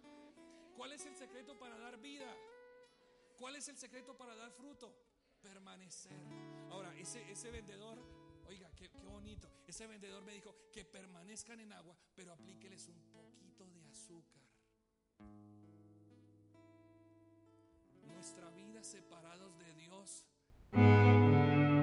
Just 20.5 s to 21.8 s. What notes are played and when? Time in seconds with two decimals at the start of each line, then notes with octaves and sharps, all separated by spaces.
20.74 G#2 B3
21.23 D3